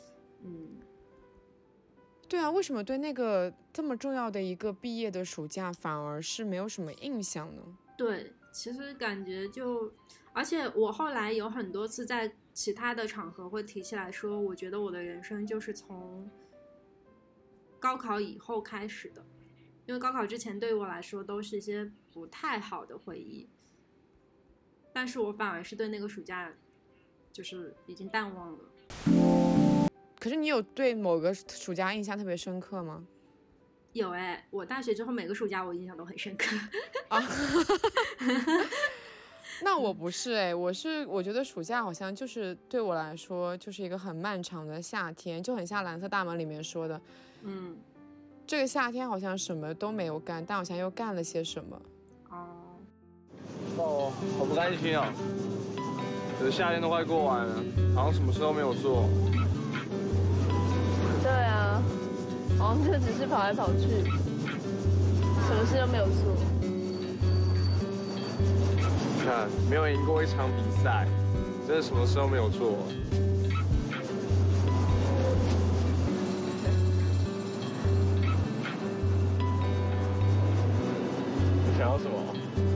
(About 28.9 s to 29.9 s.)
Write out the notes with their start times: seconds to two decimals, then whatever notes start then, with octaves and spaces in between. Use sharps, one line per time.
29.06 F3 A3 C4 D4
29.56 D3 G3 A#3 D4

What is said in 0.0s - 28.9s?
嗯。对啊，为什么对那个这么重要的一个毕业的暑假反而是没有什么印象呢？对，其实感觉就，而且我后来有很多次在其他的场合会提起来说，我觉得我的人生就是从高考以后开始的，因为高考之前对于我来说都是一些不太好的回忆，但是我反而是对那个暑假就是已经淡忘了。